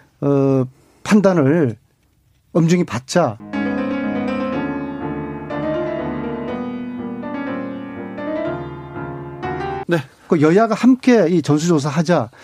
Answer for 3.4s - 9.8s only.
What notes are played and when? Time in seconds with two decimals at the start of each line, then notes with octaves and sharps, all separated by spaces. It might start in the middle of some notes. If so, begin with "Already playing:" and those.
Already playing: G#2 D#3 G#3
3.53 G#2 D#3 G#3 C#4
3.65 B3
3.78 C4
3.91 C#4
4.03 G#2 D#3 G#3
4.15 B3
4.28 C4
4.40 C4
4.51 D#2 D3 F3 A3 C#4
5.01 D#2 D3 F3 A3
5.50 D#2 D3 F3 A3 D4
5.63 D#4
5.74 F4
5.86 E4
5.99 D#2 D3 F3 A3 B3
6.24 A#3
6.48 A#2 G3 A#3 B3
6.97 A#2 G3 A#3
7.23 D4
7.34 C#4
7.46 A#2 G3 A#3 C4
7.96 A#2 G3 A#3
8.18 D4
8.26 D#4
8.36 E4
8.45 D#2 C#3 F3 F4
8.94 D#2 C#3 F3
9.43 D#2 C#3 F3 F#4
9.60 G4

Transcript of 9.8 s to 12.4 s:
네. 그 여야가 함께 이 전수조사 하자.